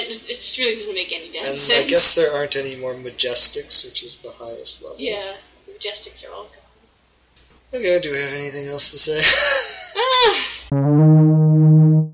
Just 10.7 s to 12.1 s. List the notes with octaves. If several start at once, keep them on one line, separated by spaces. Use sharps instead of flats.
C#3
D3
D#3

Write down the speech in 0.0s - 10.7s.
it just really doesn't make any damn And sense. I guess there aren't any more majestics, which is the highest level. Yeah, Majestics are all. Okay, do we have anything else to say? Ah,